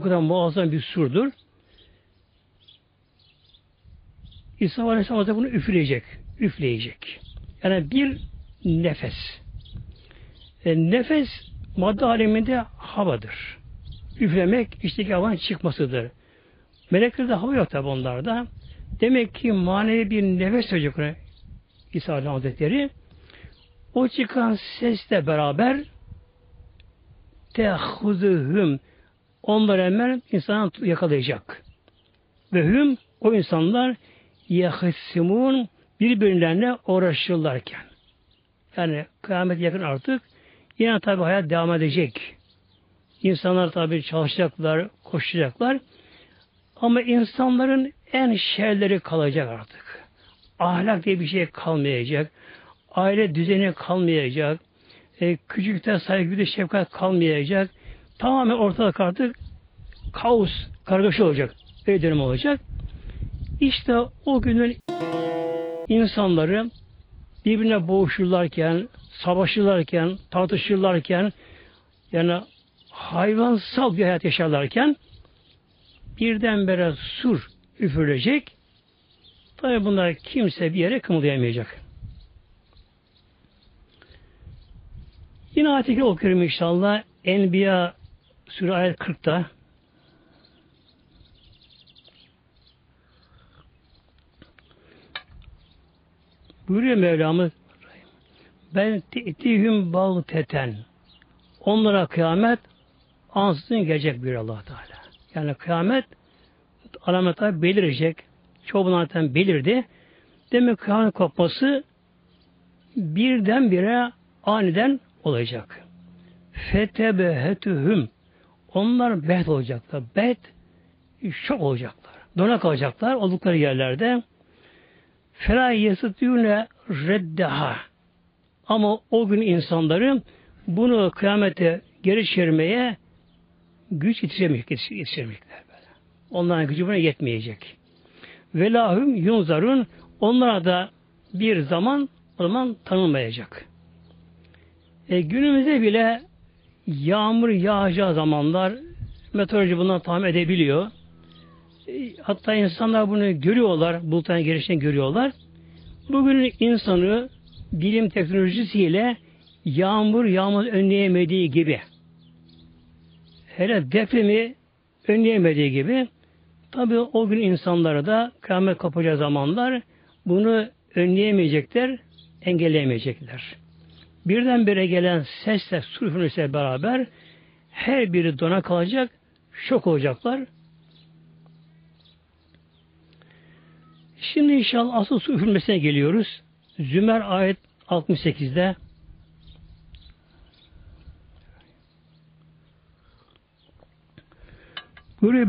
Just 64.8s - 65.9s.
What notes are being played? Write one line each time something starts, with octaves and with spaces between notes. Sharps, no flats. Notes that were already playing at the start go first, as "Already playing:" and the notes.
F4
E3
E3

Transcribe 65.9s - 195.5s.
insanları birbirine boğuşurlarken, savaşırlarken, tartışırlarken, yani hayvansal bir hayat yaşarlarken birdenbire sur üfürülecek. Tabi bunlar kimse bir yere kımıldayamayacak. Yine ayet okuyorum inşallah. Enbiya Sure ayet 40'ta Buyuruyor Mevlamız ben te'tihüm bağteten onlara kıyamet ansızın gelecek bir allah Teala. Yani kıyamet alametler belirecek. Çoğu zaten belirdi. Demek kıyamet kopması birdenbire aniden olacak. Fetebehetühüm onlar bet olacaklar. Bet şok olacaklar. Dona kalacaklar oldukları yerlerde. Fela yesutûne reddeha. Ama o gün insanları bunu kıyamete geri çevirmeye güç yetişemeyecek, yetişemeyecekler böyle. Onların gücü buna yetmeyecek. Velahum yunzarun onlara da bir zaman o zaman tanınmayacak. E, günümüzde bile yağmur yağacağı zamanlar meteoroloji bundan tahmin edebiliyor. E, hatta insanlar bunu görüyorlar, bulutların gelişini görüyorlar. Bugün insanı bilim teknolojisiyle yağmur yağmur önleyemediği gibi hele depremi önleyemediği gibi tabi o gün insanlara da kıyamet kopacağı zamanlar bunu önleyemeyecekler, engelleyemeyecekler. Birdenbire gelen sesle, sürfünüse beraber her biri dona kalacak, şok olacaklar. Şimdi inşallah asıl su üfürmesine geliyoruz. Zümer ayet 68'de Buyuruyor